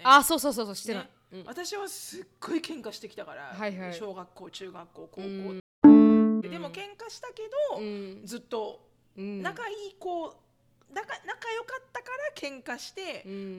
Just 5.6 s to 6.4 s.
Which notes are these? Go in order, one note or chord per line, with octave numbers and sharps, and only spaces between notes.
A3 D4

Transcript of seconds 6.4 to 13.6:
てでも喧嘩したけど、うん。ずっとうん。仲いい子仲仲良かったから喧嘩して、うん。